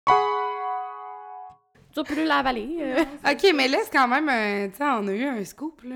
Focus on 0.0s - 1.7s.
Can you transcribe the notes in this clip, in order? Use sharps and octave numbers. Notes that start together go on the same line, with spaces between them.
G#4 F#5 B5 C#6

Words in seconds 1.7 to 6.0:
Tu peux l'avaler. euh. OK, mais là, c'est quand même... un- tu sais, on a eu un scoop, là.